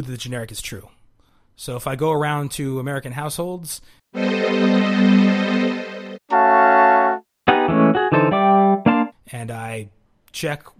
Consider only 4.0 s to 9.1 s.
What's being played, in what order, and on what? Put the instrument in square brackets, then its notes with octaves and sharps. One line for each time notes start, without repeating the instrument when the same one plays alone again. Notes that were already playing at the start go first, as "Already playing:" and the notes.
[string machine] G3 B3 A4 C5 D#5
[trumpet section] A3 C#4 F#4 F5 A5
[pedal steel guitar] B3 D#4 G4 G#4 F#5
E3 G#3 A3 C#4
F#4 G#4
D3 E3 D#4 A4 C5
G3 D5 E5 G5 D6
A#3 D4 F5 A5 C6